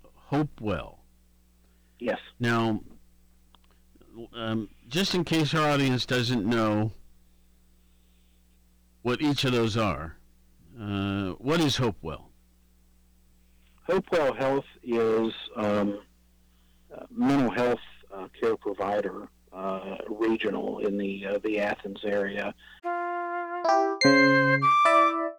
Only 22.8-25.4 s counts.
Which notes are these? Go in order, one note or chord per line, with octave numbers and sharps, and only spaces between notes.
F4
E4 G4
C#3 C5 C7
D6
E4 D5 E5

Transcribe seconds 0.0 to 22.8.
Hopewell. Yes. Now, um, just in case our audience doesn't know what each of those are, uh, what is Hopewell? Hopewell Health is um, mental health uh, care provider, uh, regional in the uh, the Athens area,